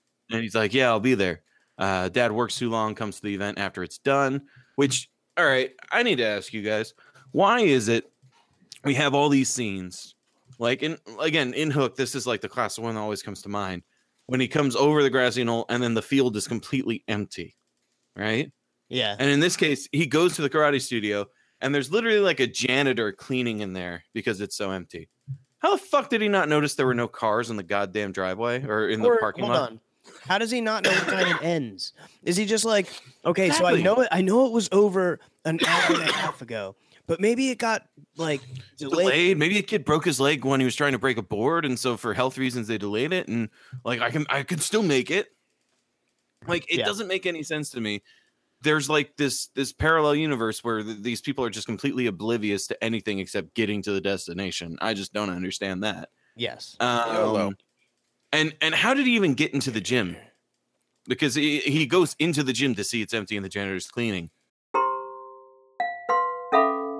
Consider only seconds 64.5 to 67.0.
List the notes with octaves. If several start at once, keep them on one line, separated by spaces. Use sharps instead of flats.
G4 C5 A#5 C6
F5
B4 F5 C6
C#4 A4 E5 F5 B5 D6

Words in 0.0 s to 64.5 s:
And he's like, Yeah, I'll be there. Uh, dad works too long, comes to the event after it's done. Which, all right, I need to ask you guys, why is it we have all these scenes? Like in again in Hook, this is like the classic one that always comes to mind. When he comes over the grassy knoll and then the field is completely empty, right? Yeah. And in this case, he goes to the karate studio and there's literally like a janitor cleaning in there because it's so empty. How the fuck did he not notice there were no cars in the goddamn driveway or in the parking hold lot? on. How does he not know what time it ends? Is he just like, okay, so I know it. I know it was over an hour and a half ago, but maybe it got like delayed. delayed. Maybe a kid broke his leg when he was trying to break a board, and so for health reasons they delayed it. And like I can, I can still make it. Like it Yeah. doesn't make any sense to me. There's like this this parallel universe where th- these people are just completely oblivious to anything except getting to the destination. I just don't understand that. Yes. YOLO. Um, and and how did he even get into the gym? Because he, he goes into the gym to see it's empty and the janitor's cleaning.